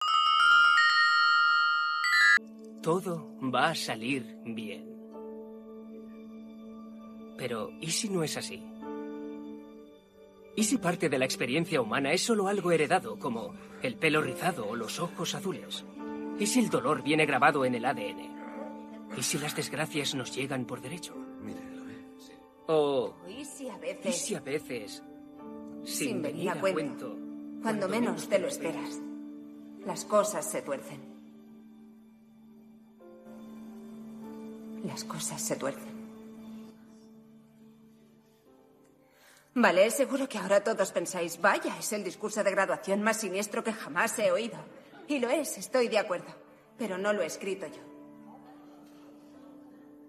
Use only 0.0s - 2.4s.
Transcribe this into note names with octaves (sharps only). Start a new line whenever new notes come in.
D#6
E6
D#6
E6
F6
D#6
E6
A#6
A#6
B6
A6
G#6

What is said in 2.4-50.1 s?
Todo va a salir bien. Pero, ¿y si no es así? ¿Y si parte de la experiencia humana es solo algo heredado, como el pelo rizado o los ojos azules? ¿Y si el dolor viene grabado en el ADN? ¿Y si las desgracias nos llegan por derecho? Mírelo, ¿eh? O... ¿Y si a veces... ¿Y si a veces... Sin, venir a cuento, cuando menos te lo esperas, las cosas se tuercen. Las cosas se tuercen. Vale, seguro que ahora todos pensáis, vaya, es el discurso de graduación más siniestro que jamás he oído. Y lo es, estoy de acuerdo. Pero no lo he escrito yo.